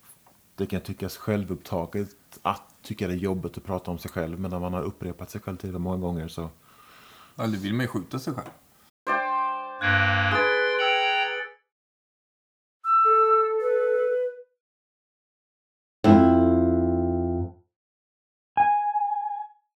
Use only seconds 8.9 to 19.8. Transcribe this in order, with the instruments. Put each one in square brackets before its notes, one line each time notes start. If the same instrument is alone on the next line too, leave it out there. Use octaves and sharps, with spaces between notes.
[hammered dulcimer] C5 D5 G5
[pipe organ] G2 A#3 [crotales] F#6 G#6 D7
[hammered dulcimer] G#4 B4 [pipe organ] C6 [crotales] A6 D7
[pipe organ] G5 A#5 [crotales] E6 C#7 F#7
[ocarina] E6
[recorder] A4
[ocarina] B4
[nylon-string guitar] F2 E4
[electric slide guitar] G#5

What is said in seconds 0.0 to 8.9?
det kan tyckas självupptaget att tycka det är jobbigt att prata om sig själv. Men när man har upprepat sig själv till det många gånger så Eller vill man ju skjuta sig själv.